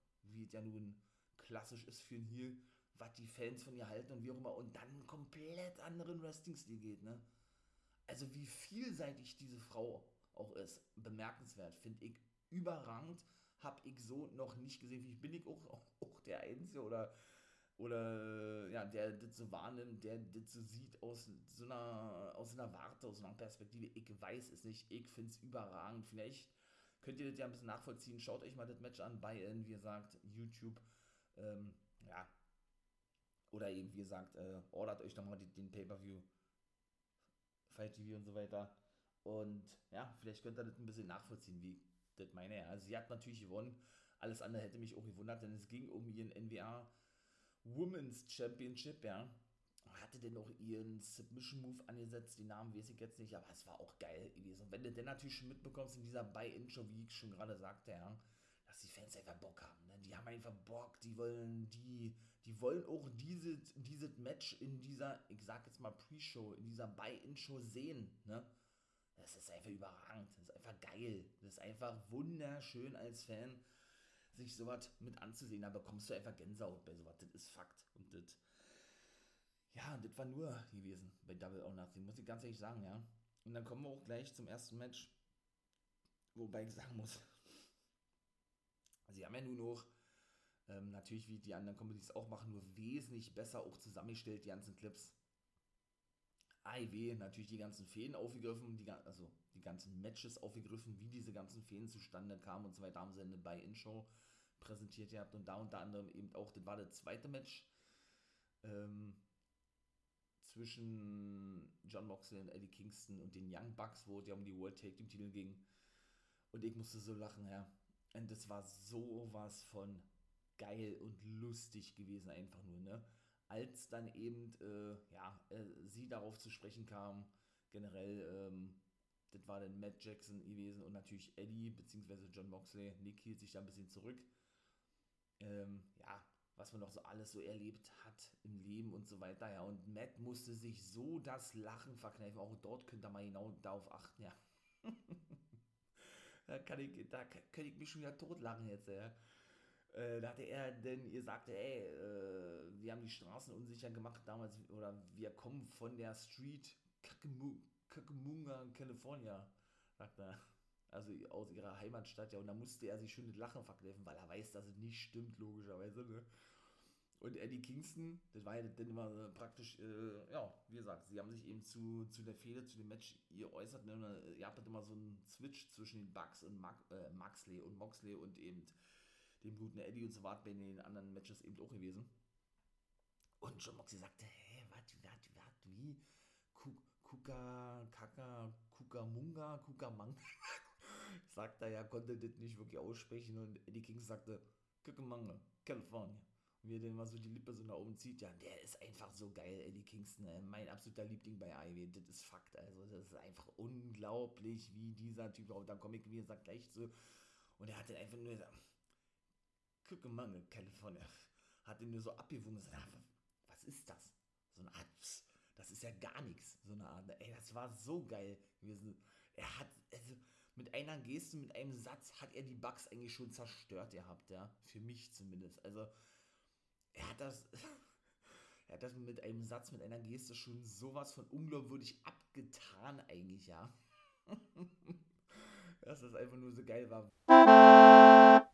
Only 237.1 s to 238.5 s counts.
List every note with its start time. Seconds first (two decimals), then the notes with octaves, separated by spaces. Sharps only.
237.29 C4 E4
237.46 A3 C4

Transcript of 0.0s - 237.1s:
Wie es ja nun klassisch ist für ein Heel, was die Fans von ihr halten und wie auch immer. Und dann einen komplett anderen Wrestling-Stil geht, ne? Also wie vielseitig diese Frau auch ist, bemerkenswert, finde ich überragend habe ich so noch nicht gesehen. Wie bin ich auch, auch der Einzige oder, oder ja, der das so wahrnimmt, der das so sieht aus so einer, aus einer Warte, aus einer Perspektive. Ich weiß es nicht. Ich finde es überragend. Vielleicht könnt ihr das ja ein bisschen nachvollziehen. Schaut euch mal das Match an bei, wie gesagt, YouTube. Ähm, ja. Oder eben, wie gesagt, äh, ordert euch nochmal den, Pay-Per-View. Fight TV und so weiter. Und ja, vielleicht könnt ihr das ein bisschen nachvollziehen, wie das meine. Also sie hat natürlich gewonnen. Alles andere hätte mich auch gewundert, denn es ging um ihren NWA Women's Championship, ja. Hatte denn auch ihren Submission Move angesetzt, die Namen weiß ich jetzt nicht, aber es war auch geil gewesen. Und wenn du denn natürlich schon mitbekommst in dieser Buy-In-Show, wie ich schon gerade sagte, ja, dass die Fans einfach Bock haben. Ne? Die haben einfach Bock, die wollen die, die wollen auch dieses, dieses Match in dieser, ich sag jetzt mal Pre-Show, in dieser Buy-In-Show sehen, ne? Das ist einfach überragend. Das ist einfach geil. Das ist einfach wunderschön als Fan, sich sowas mit anzusehen. Da bekommst du einfach Gänsehaut bei sowas. Das ist Fakt. Und das, ja, das war nur gewesen bei Double or Nothing, muss ich ganz ehrlich sagen, ja. Und dann kommen wir auch gleich zum ersten Match. Wobei ich sagen muss, sie haben ja nun auch, ähm, natürlich wie die anderen Comedies auch machen, nur wesentlich besser auch zusammengestellt, die ganzen Clips. AIW natürlich die ganzen Fäden aufgegriffen, die, also die ganzen Matches aufgegriffen, wie diese ganzen Fäden zustande kamen und so weiter, haben sie eine Buy-In-Show präsentiert gehabt und da unter anderem eben auch, das war das zweite Match ähm, zwischen John Moxley und Eddie Kingston und den Young Bucks, wo es ja um die World Take Team Titel ging und ich musste so lachen, ja. Und das war sowas von geil und lustig gewesen, einfach nur, ne? als dann eben äh, ja, äh, sie darauf zu sprechen kam, generell, ähm, das war dann Matt Jackson gewesen und natürlich Eddie bzw. John Moxley. Nick hielt sich da ein bisschen zurück. Ähm, ja, was man noch so alles so erlebt hat im Leben und so weiter. Ja, und Matt musste sich so das Lachen verkneifen. Auch dort könnt ihr mal genau darauf achten, ja. da kann ich, da kann ich mich schon wieder totlachen jetzt, ja. Äh, da hatte er denn, ihr sagte, ey, äh, wir haben die Straßen unsicher gemacht damals, oder wir kommen von der Street Kakemunga, California, sagt er. Also aus ihrer Heimatstadt, ja, und da musste er sich schön mit Lachen verkneifen, weil er weiß, dass es nicht stimmt, logischerweise, ne? Und Eddie Kingston, das war ja dann immer praktisch, äh, ja, wie gesagt, sie haben sich eben zu, zu der Fehde, zu dem Match geäußert, ne? ihr habt immer so einen Switch zwischen den Bugs und Mac, äh, Maxley und Moxley und eben dem guten Eddie und so war bei den anderen Matches eben auch gewesen. Und John Moxley sagte, hä, was, was, was, wie? Kuka, Kaka, Kukamunga, Kukamanga. sagt er ja, konnte das nicht wirklich aussprechen und Eddie King sagte, Kukamanga, California. Und wie er dann mal so die Lippe so nach oben zieht, ja, der ist einfach so geil, Eddie Kingston, ey. mein absoluter Liebling bei Ivy, das ist Fakt, also das ist einfach unglaublich, wie dieser Typ, und dann komme ich, wie gesagt, gleich zu, und er hat dann einfach nur gesagt, Kukamanga, California, hat den nur so abgewungen, was ist das? So eine Art, das ist ja gar nichts, so eine Art, ey, das war so geil gewesen, er hat, also, mit einer Geste, mit einem Satz hat er die Bugs eigentlich schon zerstört gehabt, ja. Für mich zumindest. Also, er hat das. er hat das mit einem Satz, mit einer Geste schon sowas von unglaubwürdig abgetan, eigentlich, ja. Dass das einfach nur so geil war.